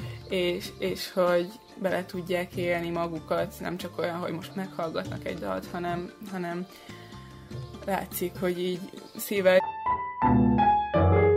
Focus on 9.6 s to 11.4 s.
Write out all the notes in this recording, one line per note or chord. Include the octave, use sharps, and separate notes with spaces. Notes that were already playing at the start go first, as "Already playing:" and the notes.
Already playing: A5
B5
C#2 B2 A5
G#5
F#2 E3 D5
G#4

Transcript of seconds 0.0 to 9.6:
és, és hogy bele tudják élni magukat, nem csak olyan, hogy most meghallgatnak egy dalt, hanem, hanem látszik, hogy így szívvel,